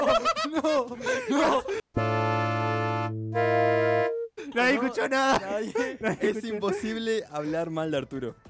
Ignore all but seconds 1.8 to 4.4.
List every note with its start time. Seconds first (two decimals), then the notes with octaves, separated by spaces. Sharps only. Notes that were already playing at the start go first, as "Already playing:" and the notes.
1.96 A2 D4 F4 A4
3.34 E4 F4 A#4 D#5 F5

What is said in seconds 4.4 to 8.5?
Nadie escuchó nada. Nadie. Nadie Es escuchó imposible hablar mal de Arturo.